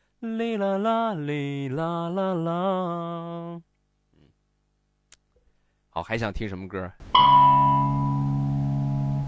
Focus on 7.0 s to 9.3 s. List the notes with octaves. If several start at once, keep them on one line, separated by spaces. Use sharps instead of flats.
C#2 B5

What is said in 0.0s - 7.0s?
哩啦啦哩啦啦啦。嗯，好，还想听什么歌？